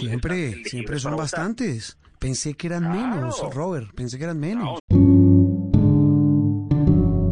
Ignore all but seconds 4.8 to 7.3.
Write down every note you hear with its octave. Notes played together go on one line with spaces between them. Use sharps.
G2 F3 C#4
G#2 D3
D3
E1 F#2 F#3